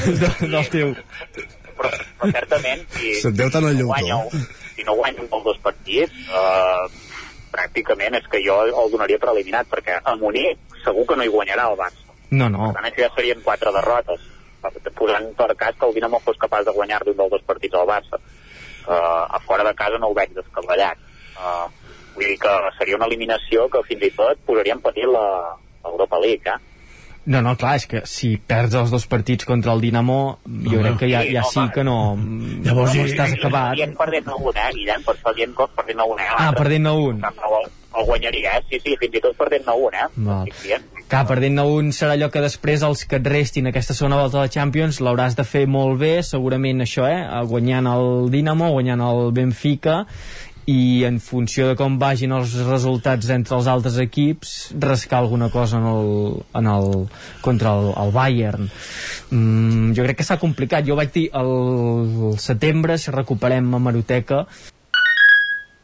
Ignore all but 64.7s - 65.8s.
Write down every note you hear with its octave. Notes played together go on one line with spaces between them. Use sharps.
F#6
A#6
G#6
G#6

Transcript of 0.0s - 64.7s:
de, del teu... però, però certament si, Se't al si, no guanya, si no guanya un dels dos partits eh, pràcticament és que jo el donaria per eliminat perquè a Munic segur que no hi guanyarà el Barça No, no. per tant això ja serien quatre derrotes posant per cas que el Dinamo fos capaç de guanyar-li un dels dos partits al Barça uh, a fora de casa no ho veig descabellat uh, vull dir que seria una eliminació que fins i tot posaria en la l'Europa League eh? No, no, clar, és que si perds els dos partits contra el Dinamo, jo crec que ja, ja sí que no... Llavors, no estàs acabat. Dient perdent a un, eh, Guillem, per això dient que perdent a un, eh? Ah, perdent a un. El, el guanyaria, eh? Sí, sí, fins i tot perdent a un, eh? Val. Clar, perdent a un serà allò que després els que et restin aquesta segona volta de la Champions l'hauràs de fer molt bé, segurament això, eh? Guanyant el Dinamo, guanyant el Benfica i en funció de com vagin els resultats entre els altres equips rascar alguna cosa en el, en el, contra el, el Bayern. Mm, jo crec que s'ha complicat. Jo vaig dir el setembre si recuperem a Maroteca